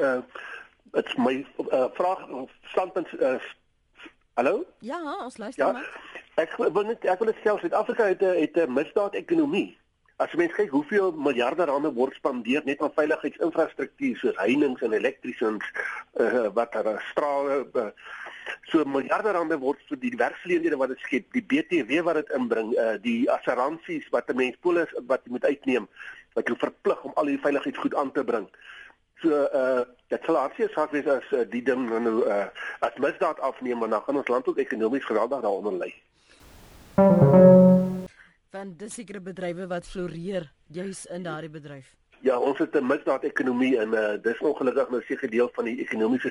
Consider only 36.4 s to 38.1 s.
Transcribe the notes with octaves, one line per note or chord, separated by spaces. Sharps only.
G3
F3
C#3
F#3
F#3